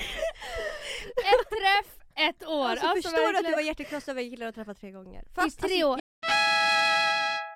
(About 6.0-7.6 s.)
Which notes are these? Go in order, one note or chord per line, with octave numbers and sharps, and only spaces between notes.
E5 G#5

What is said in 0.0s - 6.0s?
Ett träff, ett år. Alltså, Alltså, förstår du att du var hjärtekrossad kille du har träffat tre gånger? tre alltså, år.